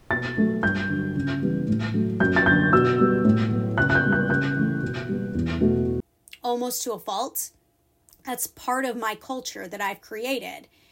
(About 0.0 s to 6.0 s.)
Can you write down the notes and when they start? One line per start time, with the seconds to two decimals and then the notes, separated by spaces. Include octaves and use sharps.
0.10 B2 A6
0.37 F#3 A3
0.63 G2 G6
0.89 D3 F#3
1.16 C#3
1.42 E3 G3 B3
1.68 A2
1.94 F#3 A3
2.20 F#2 G6
2.36 A6
2.46 D3 F#3 G6
2.73 B2 E6
2.99 G3 B3
3.25 A2
3.51 F#3 B3
3.78 C#3 F#6
3.90 F#6
3.95 G6
4.04 G3 B3
4.12 F#6
4.30 C#3 G6
4.56 E3 A3
4.82 B2
5.09 G3 B3
5.35 E2
5.61 B2 A3